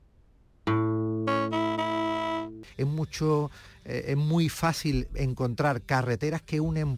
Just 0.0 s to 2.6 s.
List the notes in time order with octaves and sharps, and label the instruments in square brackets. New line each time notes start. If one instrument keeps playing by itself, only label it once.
[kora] A2
[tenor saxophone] C#4
E4
E4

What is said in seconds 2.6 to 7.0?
es mucho eh, es muy fácil encontrar carreteras que unen